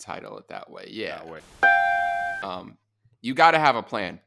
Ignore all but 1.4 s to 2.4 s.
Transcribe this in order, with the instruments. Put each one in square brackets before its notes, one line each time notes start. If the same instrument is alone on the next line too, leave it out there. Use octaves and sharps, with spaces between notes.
[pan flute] F5 [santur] G5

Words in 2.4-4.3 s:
um, you got to have a plan.